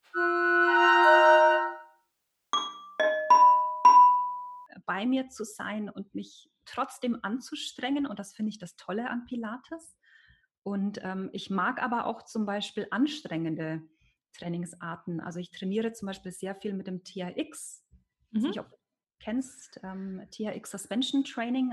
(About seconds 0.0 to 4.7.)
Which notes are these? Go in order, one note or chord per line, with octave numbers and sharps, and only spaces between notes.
F4 E6 F#6
G5 A#5
D#5
D6
D#5
B5
B5